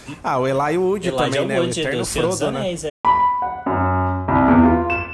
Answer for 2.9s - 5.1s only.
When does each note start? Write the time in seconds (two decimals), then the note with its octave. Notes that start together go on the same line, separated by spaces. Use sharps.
3.05 B5
3.42 F#5
3.66 F#2
4.28 C2
4.48 E2
4.63 F4
4.90 E7